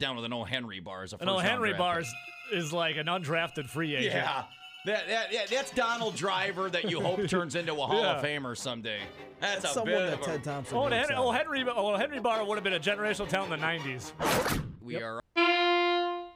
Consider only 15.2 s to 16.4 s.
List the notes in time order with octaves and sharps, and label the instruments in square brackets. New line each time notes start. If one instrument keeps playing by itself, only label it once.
[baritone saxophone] F4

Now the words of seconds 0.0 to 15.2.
down with an O Henry bar as a first No, round Henry draft Bars is like an undrafted free agent. Yeah. That, that, yeah, that's Donald Driver that you hope turns into a Hall of Famer someday. That's, a Someone bit that of a- Ted Thompson. Oh, and hates Henry, on. oh, Henry, oh, Henry Barr would have been a generational talent in the '90s. We are